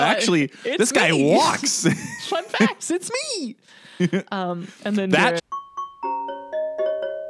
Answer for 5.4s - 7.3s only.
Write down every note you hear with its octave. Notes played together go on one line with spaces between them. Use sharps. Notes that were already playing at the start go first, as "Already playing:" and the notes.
C#6
C#6
C#4 G4 C5 A#5
C#5
D#5
G4 C5 D#5
C#5
C#5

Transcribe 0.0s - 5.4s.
actually, this guy me." walks. Fun facts, it's me. Um, and then That Derek